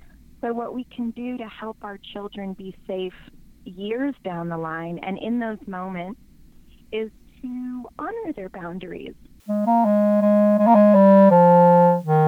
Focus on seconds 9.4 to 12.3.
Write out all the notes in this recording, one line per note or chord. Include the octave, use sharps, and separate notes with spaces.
G#3
A#3
G#3
G#3
G#3
A#3
G#3
G3
F3
D#3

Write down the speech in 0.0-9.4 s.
So, what we can do to help our children be safe years down the line and in those moments is to honor their boundaries.